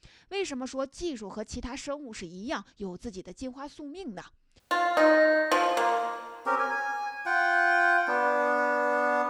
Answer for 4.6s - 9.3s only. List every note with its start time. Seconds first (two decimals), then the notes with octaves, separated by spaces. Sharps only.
4.71 F4
4.97 D#4
5.52 F3
5.77 A#3
6.46 C4 C#4 G4 A#4
6.59 G#5
7.26 F4 F#5 G5
8.08 B3 D4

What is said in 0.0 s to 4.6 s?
为什么说技术和其他生物是一样，有自己的进化宿命呢？